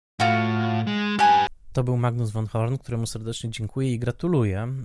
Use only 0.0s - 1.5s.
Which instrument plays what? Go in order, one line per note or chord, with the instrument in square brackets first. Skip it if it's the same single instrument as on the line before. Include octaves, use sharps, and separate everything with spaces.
[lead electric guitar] A2 [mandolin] F4 F#4
[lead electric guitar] G#3
[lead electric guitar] G4 B4 [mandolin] G#5 F#6